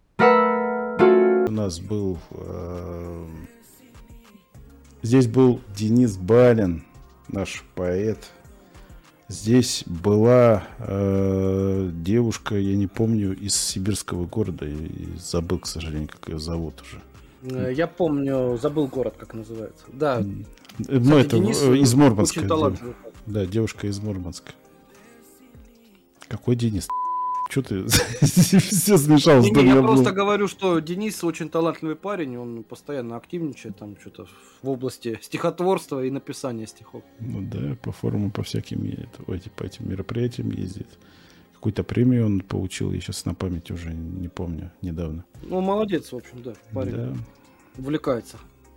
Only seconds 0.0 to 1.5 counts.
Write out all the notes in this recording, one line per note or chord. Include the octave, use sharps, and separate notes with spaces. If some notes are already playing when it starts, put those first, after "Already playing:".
A3 A#4 B4 F#5 E6
A3 C#4 F4 F#4 A4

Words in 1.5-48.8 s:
у нас был... э, здесь был Денис Балин, наш поэт, Здесь была э, девушка, я не помню, из сибирского города. И забыл, к сожалению, как ее зовут уже. Э, Я помню, забыл город, как называется. Да, Э, Ну, кстати, это Денис э, из Мурманска. Да, девушка из Мурманска. Какой Денис? Че ты все смешал Не, я просто говорю, что Денис очень талантливый парень, он постоянно активничает там что-то в области стихотворства и написания стихов. Ну да, по форуму, по всяким ой, по этим мероприятиям ездит. Какую-то премию он получил, я сейчас на память уже не помню, недавно. Ну, молодец, в общем, да, парень Да. увлекается.